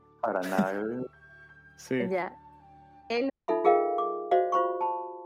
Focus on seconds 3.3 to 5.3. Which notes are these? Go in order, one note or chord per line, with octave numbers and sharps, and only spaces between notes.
D#4 F4 A4 E5 B5
F4 G#4 A#4 D#5 F5 G5
D6
F#4 C5 D5 D#5 F5
F4 C5 B5 C#6
A5 B5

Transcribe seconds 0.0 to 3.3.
para nada. Sí. Ya. El